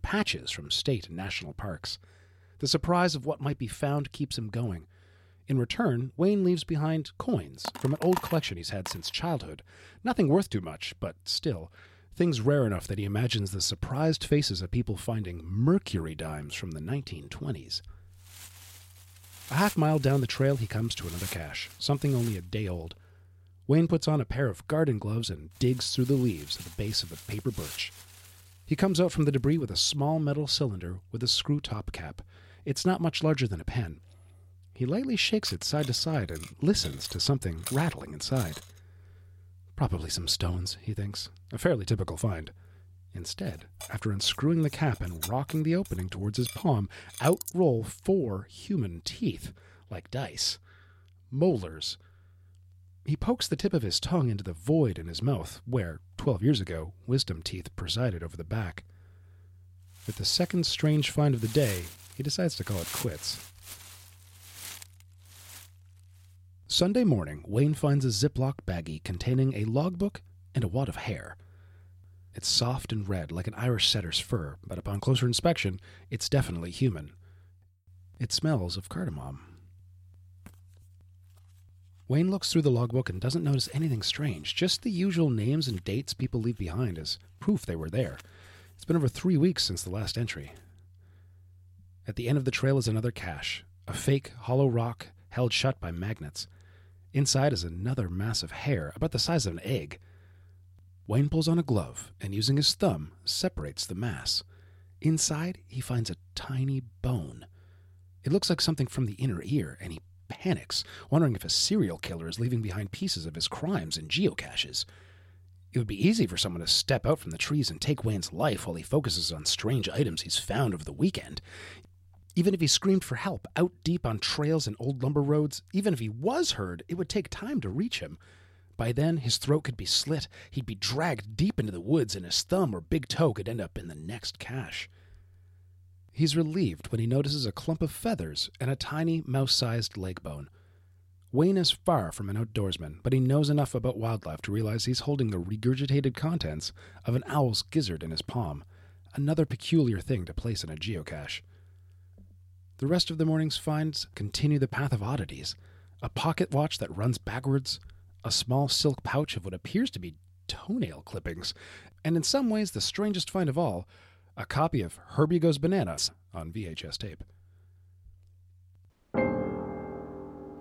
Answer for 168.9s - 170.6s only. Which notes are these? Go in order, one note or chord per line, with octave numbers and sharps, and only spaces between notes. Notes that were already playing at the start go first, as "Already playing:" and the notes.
D#1 B1 G2 C5 C7